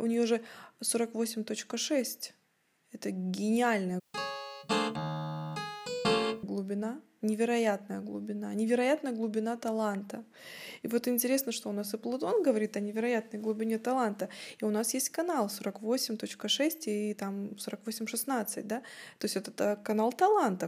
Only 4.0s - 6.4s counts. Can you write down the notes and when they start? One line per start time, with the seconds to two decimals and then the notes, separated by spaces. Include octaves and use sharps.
4.14 G#4 C#5
4.70 A3 A#3 D4 G#4 C5
4.95 D#2
5.56 G#4
5.86 B4
6.05 A3 A#3 C#4 F4 G4 A4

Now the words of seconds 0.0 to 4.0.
у нее же 48.6, это гениальная